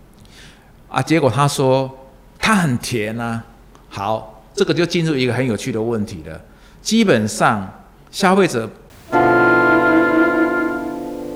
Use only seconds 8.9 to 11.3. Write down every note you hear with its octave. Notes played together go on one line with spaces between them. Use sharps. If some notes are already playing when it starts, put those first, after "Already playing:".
B2 D3 F3 E4 F4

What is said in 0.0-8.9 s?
啊，结果他说它很甜啊。好，这个就进入一个很有趣的问题了。基本上，消费者